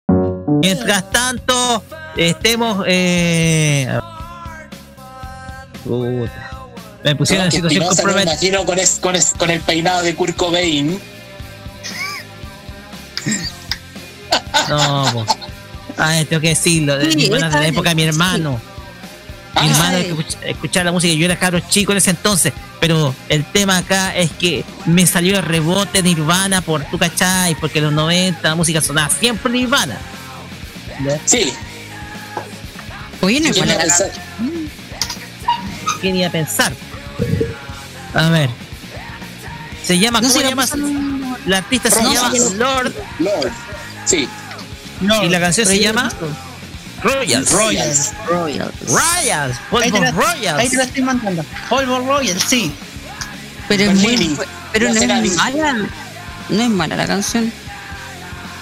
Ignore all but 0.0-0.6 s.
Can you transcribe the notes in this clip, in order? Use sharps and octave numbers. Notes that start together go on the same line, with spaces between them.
F#2
D3